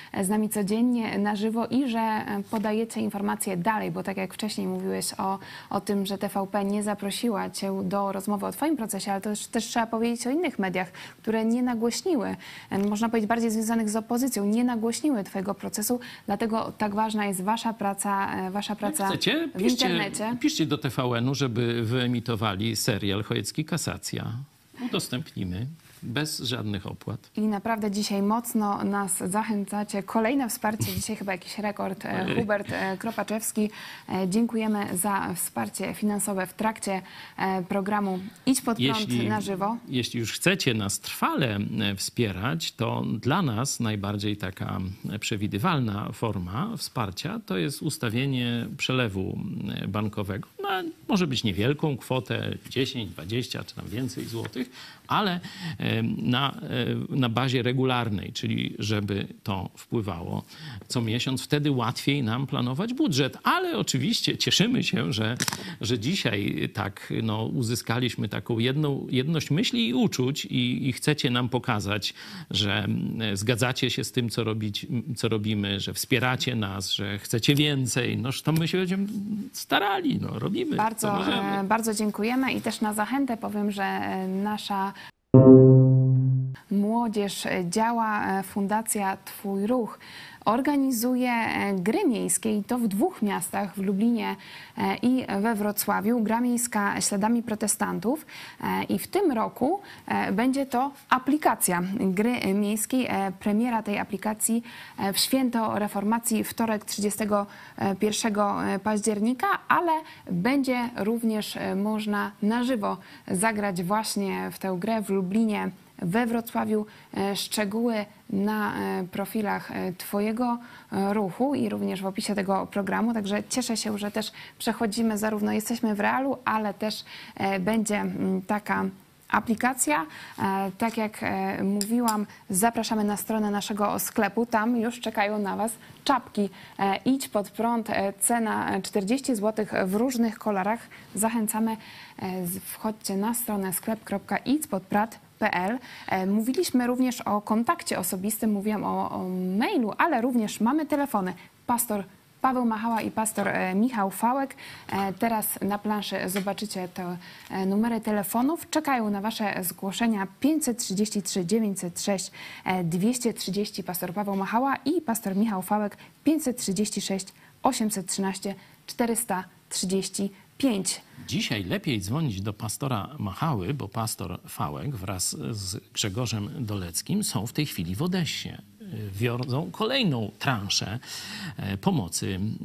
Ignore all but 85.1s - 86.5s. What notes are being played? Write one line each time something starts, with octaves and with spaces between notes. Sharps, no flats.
C3